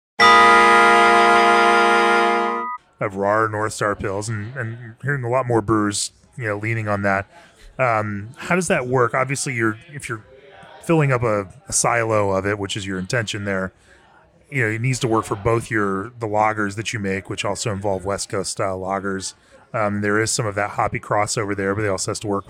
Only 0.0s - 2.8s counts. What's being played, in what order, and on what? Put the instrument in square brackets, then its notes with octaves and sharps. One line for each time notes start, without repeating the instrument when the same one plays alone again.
[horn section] G#3 A#3 F4 [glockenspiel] B5 D#6 B6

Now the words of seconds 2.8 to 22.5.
of Rahr North Star Pils, and, and hearing a lot more brewers, you know, leaning on that. Um, how does that work? Obviously, you're if you're filling up a, a silo of it, which is your intention there. You know, it needs to work for both your the lagers that you make, which also involve West Coast style lagers, Um, there is some of that hoppy crossover there, but it also has to work